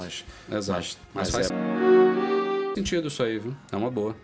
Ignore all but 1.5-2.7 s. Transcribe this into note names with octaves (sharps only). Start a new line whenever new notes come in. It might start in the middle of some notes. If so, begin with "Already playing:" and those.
Already playing: D#3 F#3 A#3 C#4
F#4
G4